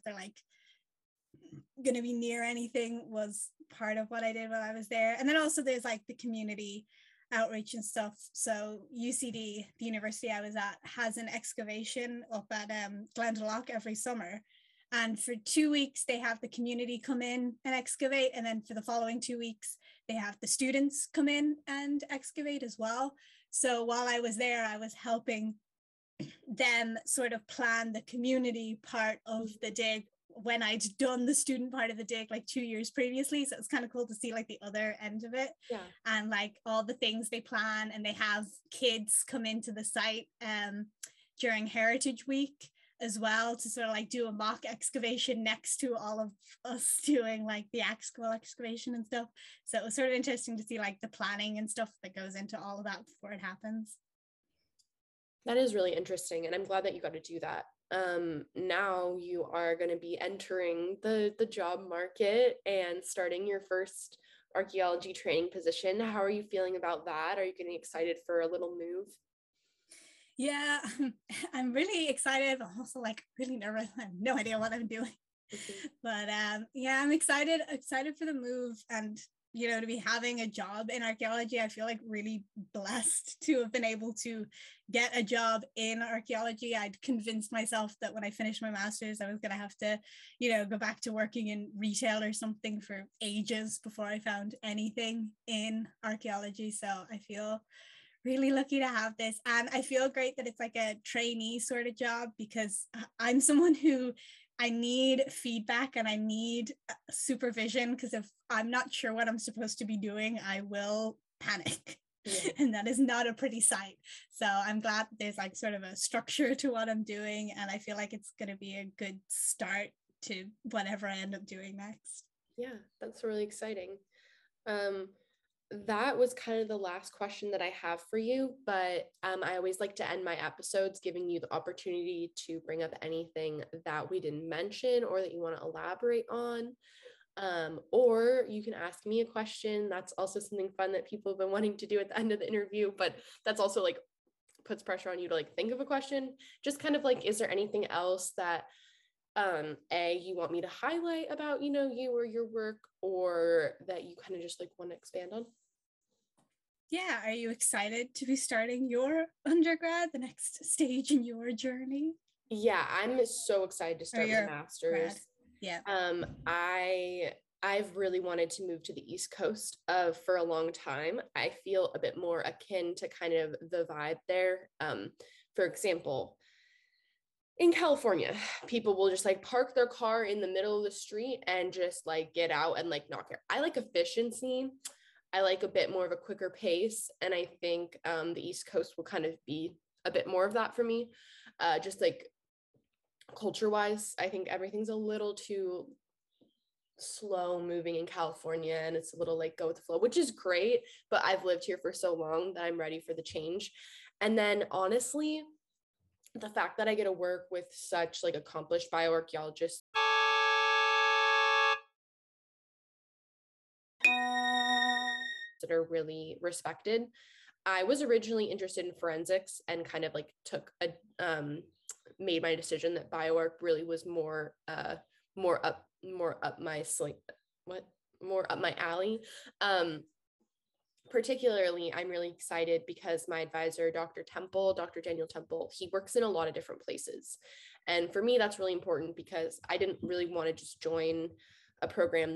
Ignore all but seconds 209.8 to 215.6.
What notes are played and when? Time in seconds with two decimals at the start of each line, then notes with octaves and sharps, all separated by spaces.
209.95 A4 C#5 G#5 A5 C#6 D6
214.05 B3 A#6 D#7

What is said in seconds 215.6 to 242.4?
that are really respected I was originally interested in forensics and kind of like took a um made my decision that bioarch really was more uh more up more up my sling what more up my alley. Um particularly I'm really excited because my advisor Dr. Temple, Dr. Daniel Temple, he works in a lot of different places. And for me that's really important because I didn't really want to just join a program